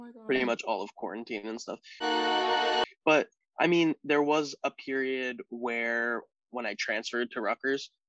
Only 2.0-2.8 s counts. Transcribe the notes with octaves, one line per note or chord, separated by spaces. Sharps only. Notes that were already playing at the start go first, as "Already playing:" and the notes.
Already playing: A#3 D#4 F#4 A4 F#6
F#6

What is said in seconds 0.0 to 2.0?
my god. pretty much all of quarantine and stuff.